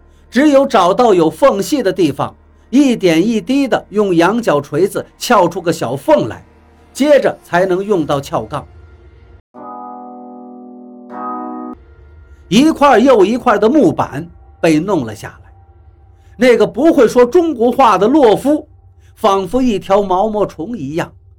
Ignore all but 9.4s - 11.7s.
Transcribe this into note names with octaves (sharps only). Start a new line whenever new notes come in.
B2 G#3 D4 G#4
B2 G#3 D#4 F#4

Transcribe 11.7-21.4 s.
一块又一块的木板被弄了下来，那个不会说中国话的洛夫，仿佛一条毛毛虫一样，